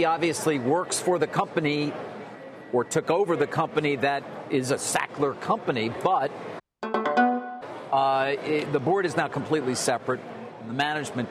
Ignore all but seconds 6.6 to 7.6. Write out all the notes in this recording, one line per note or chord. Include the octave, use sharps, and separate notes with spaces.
A3
A3
D3
B3